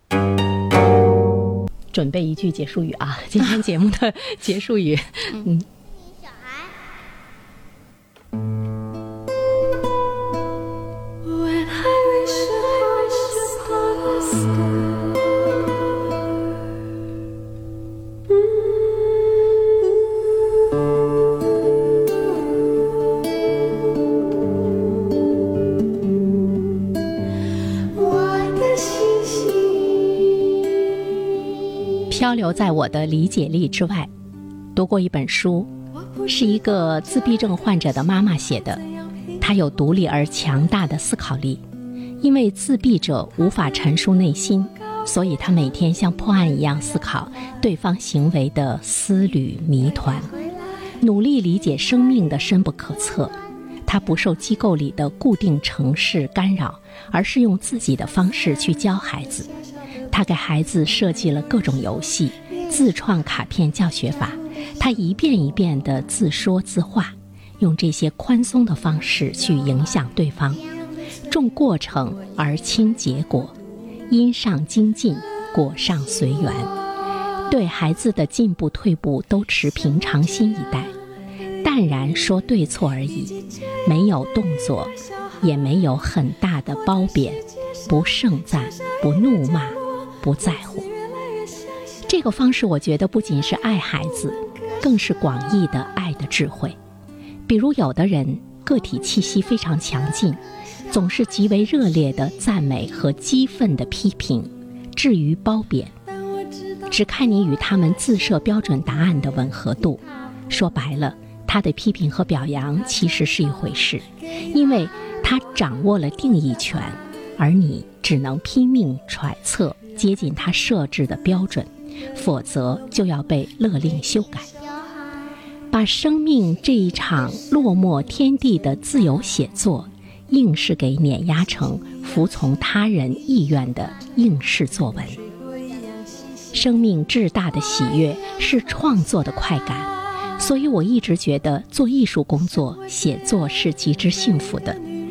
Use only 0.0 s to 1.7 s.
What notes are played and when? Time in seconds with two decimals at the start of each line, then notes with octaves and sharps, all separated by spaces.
0.11 G2 G#5
0.38 A#5
0.71 G2 A#2 F#3